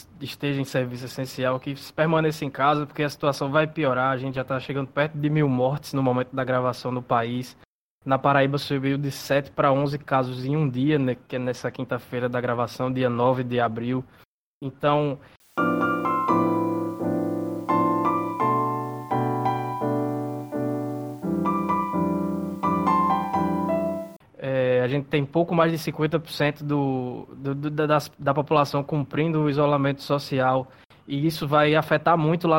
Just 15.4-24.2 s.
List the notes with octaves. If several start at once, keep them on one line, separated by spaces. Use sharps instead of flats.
A2 F3 B3 D4 D6 F6
D6 F6
C6 E6
A2 F3 B3 D4 B5 D6
A2 F3 B3 D4
A2 F3 B3 D4 A5 C6
B5 D6
B2 A3 D4 A5 C6
B2 A3 D4 G5 B5
G5 B5
B2 A3 D4
B2 A3 D4
F2 E3 G3 D4
B5 D6
B5 D6
F2 E3 G3 D4
F2 E3 G3 D4 B5 D6
A5 C6
G5 B5
F2 E3 G3 D4 G5 B5
E5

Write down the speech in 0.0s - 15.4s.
esteja em serviço essencial, que permaneça em casa, porque a situação vai piorar. A gente já está chegando perto de mil mortes no momento da gravação no país. Na Paraíba subiu de 7 para 11 casos em um dia, né, que é nessa quinta-feira da gravação, dia 9 de abril. Então,